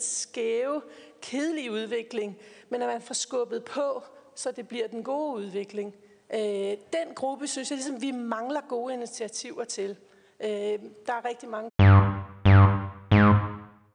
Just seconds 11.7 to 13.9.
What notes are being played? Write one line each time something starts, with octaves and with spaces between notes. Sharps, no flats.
G2
G2
G#2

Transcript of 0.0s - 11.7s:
skæve, kedelige udvikling, men at man får skubbet på, så det bliver den gode udvikling. Øh, den gruppe synes jeg ligesom, vi mangler gode initiativer til. Øh, der er rigtig mange